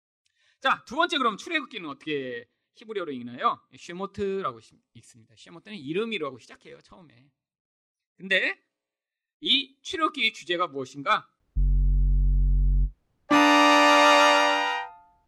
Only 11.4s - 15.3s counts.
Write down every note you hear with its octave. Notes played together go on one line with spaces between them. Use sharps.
F#1
D4 B4 D5 F5 G5 A5 A#5 D#6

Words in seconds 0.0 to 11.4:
자, 두 번째 그럼 출애굽기는 어떻게 히브리어로 읽나요? 쉐모트라고 읽습니다. 쉐모트는 이름이라고 시작해요. 처음에. 근데 이 출애굽기의 주제가 무엇인가?